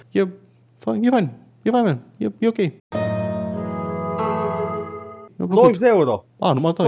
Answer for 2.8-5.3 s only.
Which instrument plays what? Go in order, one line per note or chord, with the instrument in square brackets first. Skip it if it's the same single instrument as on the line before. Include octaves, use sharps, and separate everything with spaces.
[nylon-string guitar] F#2 A2 D#5 [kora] D#4
[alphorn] E3 [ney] G#4
[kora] A3 E5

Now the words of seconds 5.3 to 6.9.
20 de euro. A, numai tare.